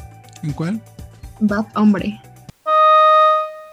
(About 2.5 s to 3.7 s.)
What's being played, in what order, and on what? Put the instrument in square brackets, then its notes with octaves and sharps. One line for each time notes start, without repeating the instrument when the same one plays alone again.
[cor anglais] D#5